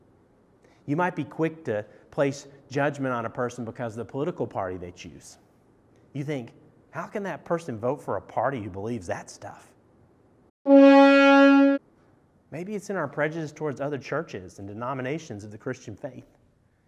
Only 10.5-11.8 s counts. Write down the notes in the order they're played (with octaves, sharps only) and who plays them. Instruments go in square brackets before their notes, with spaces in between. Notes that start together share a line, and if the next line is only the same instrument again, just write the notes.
[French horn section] C#4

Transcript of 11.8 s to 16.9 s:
Maybe it's in our prejudice towards other churches and denominations of the Christian faith.